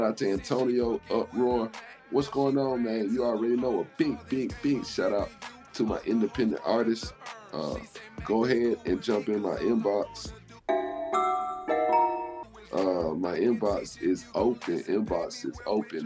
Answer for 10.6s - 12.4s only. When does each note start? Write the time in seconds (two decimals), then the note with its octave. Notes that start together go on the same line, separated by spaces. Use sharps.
10.69 D4 E4 F#4 E5 F5
11.13 F#4 F#5 D6 E6
11.68 D#4 E4 A#4 D#5 F5 F#5
11.89 F4 A#5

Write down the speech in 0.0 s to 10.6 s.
out to Antonio Uproar. What's going on, man? You already know a big, big, big shout out to my independent artists. Uh, go ahead and jump in my inbox.